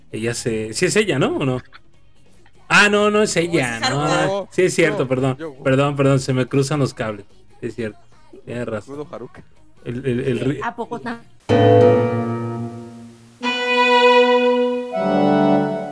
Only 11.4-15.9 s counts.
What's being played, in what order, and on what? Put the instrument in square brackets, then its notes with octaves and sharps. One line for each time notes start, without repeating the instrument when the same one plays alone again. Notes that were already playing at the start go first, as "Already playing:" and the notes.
[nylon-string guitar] A2 C#3 B3 D4 A4
A#2
[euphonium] B3 [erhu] B4
[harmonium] D2 F#3 G3 E5 F#5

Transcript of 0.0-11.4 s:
Ella se. ¿Sí es ella, no? ¿O no? Ah, no, no es ella, no. Haruka. Sí es cierto, perdón. Perdón, perdón, se me cruzan los cables. Sí es cierto. Tienes razón. El, el- el ¿A poco tam-